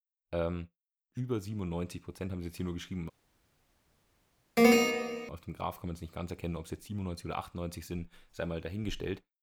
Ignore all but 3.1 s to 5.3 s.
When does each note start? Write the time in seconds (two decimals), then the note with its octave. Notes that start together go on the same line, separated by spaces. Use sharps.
4.57 A#3
4.65 B3
4.72 D#4